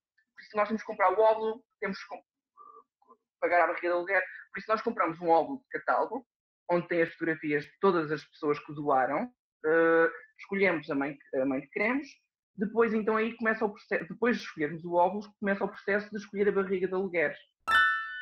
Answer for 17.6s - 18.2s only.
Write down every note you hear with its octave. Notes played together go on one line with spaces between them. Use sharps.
E6 F#6 A6